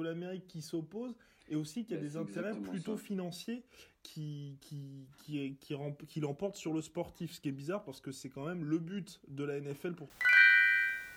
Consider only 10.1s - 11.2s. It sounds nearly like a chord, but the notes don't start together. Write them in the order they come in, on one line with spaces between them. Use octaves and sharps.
B6 F#6 D7 G6 A#6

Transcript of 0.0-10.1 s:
l'Amérique qui s'opposent et aussi qu'il y a des intérêts plutôt financiers qui, qui, qui, qui, qui l'emportent sur le sportif. Ce qui est bizarre parce que c'est quand même le but de la NFL pour